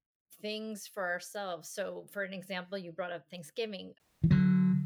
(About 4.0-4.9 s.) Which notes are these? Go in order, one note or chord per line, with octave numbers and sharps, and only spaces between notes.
E3
D3 F#3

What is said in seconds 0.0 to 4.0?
things for ourselves. So, for an example, you brought up Thanksgiving.